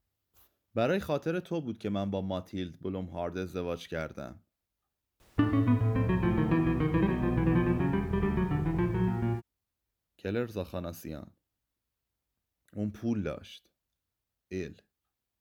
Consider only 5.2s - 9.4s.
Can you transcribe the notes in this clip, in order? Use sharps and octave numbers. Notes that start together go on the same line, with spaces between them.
A2 D4
A2 C#4
A2 B3
A2
B1 C4
B1 F#3
A2 F3
B1 D#3
B2 E3
B1 E3
B1 D#3
B1 E3
G3
B2 F#3
B1 F3
B1 E3
E3
B2 F3
E1 F3
C#3 F#3
E1 G3
E1 G3
D2 G3
E1 F#3
E1 D3
E1 E3
A#1 F3
A#1 F#3
A#2
A#2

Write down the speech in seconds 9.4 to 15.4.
کلر زاخاناسیان. اون پول داشت. ایل